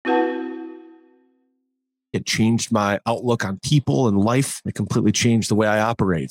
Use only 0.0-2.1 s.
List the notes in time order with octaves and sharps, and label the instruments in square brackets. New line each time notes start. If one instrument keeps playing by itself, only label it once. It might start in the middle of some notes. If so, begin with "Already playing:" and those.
[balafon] C4 E4 F#4 B4 F#5 A5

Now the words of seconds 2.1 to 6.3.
It changed my outlook on people and life. It completely changed the way i operate.